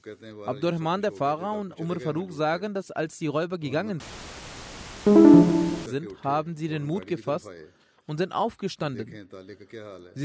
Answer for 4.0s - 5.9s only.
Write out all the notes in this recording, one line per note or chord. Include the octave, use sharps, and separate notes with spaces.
G#3
E4
D4
F3